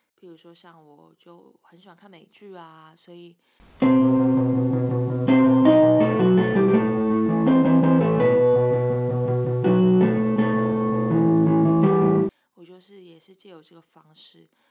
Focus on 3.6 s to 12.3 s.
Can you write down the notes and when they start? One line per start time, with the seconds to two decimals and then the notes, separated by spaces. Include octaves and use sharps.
3.82 B2 C4 C5
4.01 B2
4.19 B2
4.37 B2
4.55 B2
4.73 B2
4.91 B2
5.10 B2
5.28 B2 C4 C5
5.46 B2
5.65 B2 D#4 D#5
5.82 B2
6.00 B2 A3 A4
6.19 B2 F#3 F#4
6.37 B2 A3 A4
6.55 B2 G3 G4
6.68 G4
6.73 A2 A3 A4
6.91 A2
7.10 A2
7.28 E3
7.47 E3 C4 C5
7.65 E3 C4 C5
7.83 E3 C4 C5
8.01 A2 A3 A4
8.19 B2 B3 B4
8.38 B2
8.56 B2
8.73 B2
8.92 B2
9.11 B2
9.28 B2
9.47 B2
9.64 B2 F#3 F#4
9.83 B2
10.01 B2 A3 A4
10.20 B2
10.38 B2 A3 A4
10.56 B2
10.75 B2
10.92 B2
11.11 E3
11.29 A2
11.47 E3
11.65 E3
11.83 E3 G3 G4
12.01 A2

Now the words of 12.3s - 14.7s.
我就是也是借由这个方式，